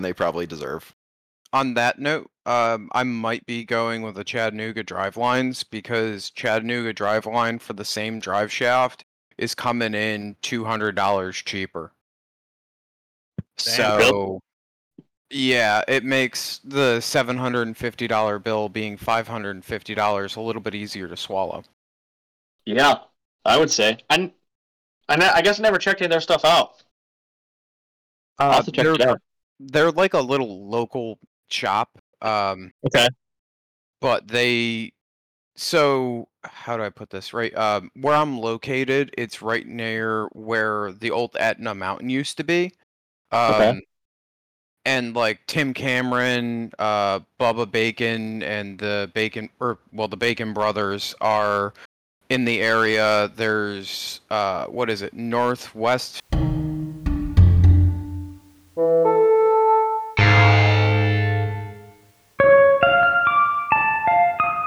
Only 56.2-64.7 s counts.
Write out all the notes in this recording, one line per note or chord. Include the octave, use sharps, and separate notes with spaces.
D#3
D4
F2
D4
E3
A4
G#2 A4 F5
C#5
F5
F6
D6
A5
F5
D#6